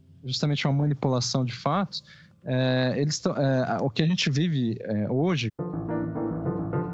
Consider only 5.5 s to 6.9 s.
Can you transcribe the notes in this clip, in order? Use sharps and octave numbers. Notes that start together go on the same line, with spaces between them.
D3 F3
A1
A2 E3 A#3 D4
A1
A2 E3 A#3 D4
A1
G2 D3 F3
A1
D3 F3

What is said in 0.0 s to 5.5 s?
justamente uma manipulação de fatos, é, eles é, o que a gente vive é, hoje,